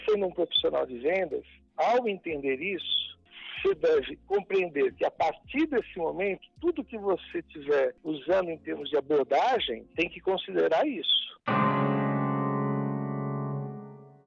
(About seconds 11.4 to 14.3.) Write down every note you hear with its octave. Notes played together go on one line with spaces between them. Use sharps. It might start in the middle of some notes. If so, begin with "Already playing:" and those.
C#3 F#3 G#3 A3 C4 D4